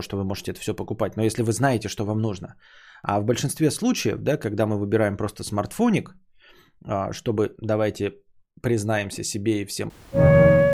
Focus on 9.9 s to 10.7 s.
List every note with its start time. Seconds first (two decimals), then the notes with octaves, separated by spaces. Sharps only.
10.14 F1 D#2 D#3 C#5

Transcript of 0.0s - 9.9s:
что вы можете это все покупать, но если вы знаете, что вам нужно. А в большинстве случаев, да, когда мы выбираем просто смартфоник, а, чтобы, давайте признаемся себе и всем